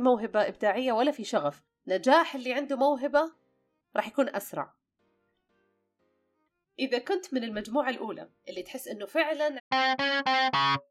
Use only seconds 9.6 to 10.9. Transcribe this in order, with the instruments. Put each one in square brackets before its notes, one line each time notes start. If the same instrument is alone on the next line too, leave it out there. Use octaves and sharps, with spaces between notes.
[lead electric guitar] C4
C#4
C4
C#3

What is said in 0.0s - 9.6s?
موهبة إبداعية ولا في شغف. نجاح اللي عنده موهبة راح يكون أسرع. إذا كنت من المجموعة الأولى اللي تحس إنه فعلا